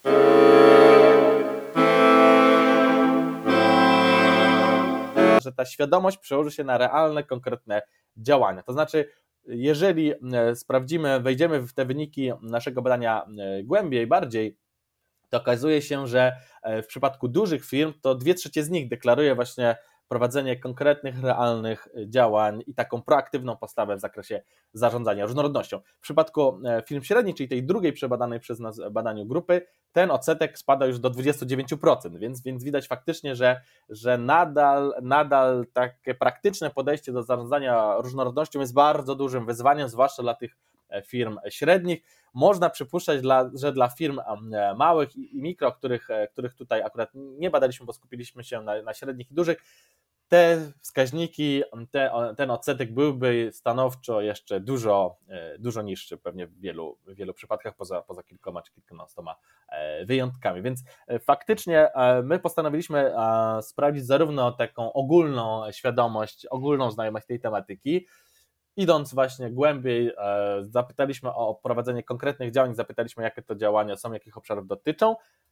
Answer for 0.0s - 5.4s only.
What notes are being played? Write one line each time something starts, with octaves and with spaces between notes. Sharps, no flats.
C#3 G#3 C4 E4 A4
E3 A3 C4 E4
A2 F#3 C4 E4 C5
C#3 F#3 A3 C#4 E4